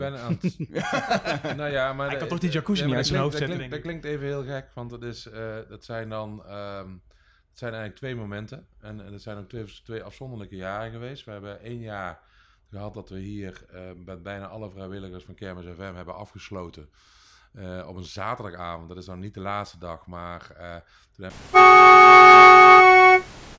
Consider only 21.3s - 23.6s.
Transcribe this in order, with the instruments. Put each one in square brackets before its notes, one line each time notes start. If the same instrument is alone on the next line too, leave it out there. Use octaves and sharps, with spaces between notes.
[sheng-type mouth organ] F#4 C#6 [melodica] G#4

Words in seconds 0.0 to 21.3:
ben aan het... nou ja, maar... Hij kan toch die jacuzzi niet maar uit zijn dat hoofd zetten, Dat klinkt, dat klinkt even heel gek, want het is, eh, dat zijn dan... ehm, het zijn eigenlijk twee momenten. En, en het zijn ook twee, twee afzonderlijke jaren geweest. We hebben één jaar gehad dat we hier eh, met bijna alle vrijwilligers van Kermis FM hebben afgesloten. Eh, op een zaterdagavond, dat is dan niet de laatste dag, maar eh, toen hebben